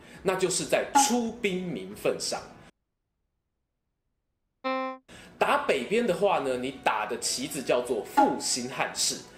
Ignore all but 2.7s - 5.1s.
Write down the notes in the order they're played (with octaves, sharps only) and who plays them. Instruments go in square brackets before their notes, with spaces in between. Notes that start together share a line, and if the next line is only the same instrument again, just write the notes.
[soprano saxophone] C4